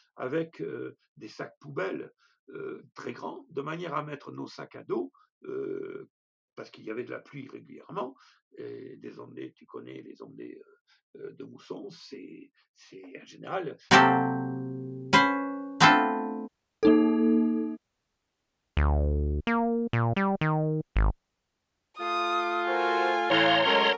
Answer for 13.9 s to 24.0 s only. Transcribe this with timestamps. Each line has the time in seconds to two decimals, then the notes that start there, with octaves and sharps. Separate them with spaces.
13.91 C3 F#3 A#3 C4 G4 A4
15.13 C#4 B4 C5
15.80 A3 B3 C4 D4 F4 A4
16.83 A#3 D#4 A4
18.77 D2
19.47 A#3
19.93 A#2
20.16 G3
20.41 D#3
20.96 G#1
21.99 A3 F4 D#6
22.67 F#4 A#4 C5 G#5
23.30 A2 E3 C#5 F5 A#5 C6
23.65 F#3 G#3 A3 C#4 A#4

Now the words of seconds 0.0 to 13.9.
avec des sacs poubelles très grands, de manière à mettre nos sacs à dos parce qu'il y avait de la pluie régulièrement, des ondées, tu connais les ondées de mousson, c'est en général.